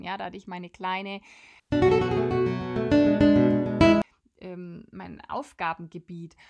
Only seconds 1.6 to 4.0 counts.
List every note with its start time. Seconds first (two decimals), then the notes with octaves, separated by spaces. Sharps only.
1.72 B2 D4
1.82 F#4
1.87 F#3 A4
2.01 B2 F#4
2.11 G#4
2.17 A3
2.31 B2 F#4
2.46 F#3
2.61 B2
2.76 A3
2.90 B2 D4
3.06 G#3
3.21 G#3 D4
3.36 B2
3.50 B2
3.66 G#3
3.81 G#3 E4